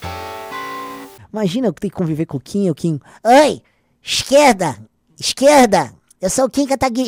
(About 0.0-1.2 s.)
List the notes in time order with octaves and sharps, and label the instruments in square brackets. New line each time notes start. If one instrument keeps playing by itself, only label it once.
[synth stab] F2 [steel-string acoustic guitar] D4 G4 A4 [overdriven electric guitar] C#5 E5
[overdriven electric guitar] C#4 B4 [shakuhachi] C6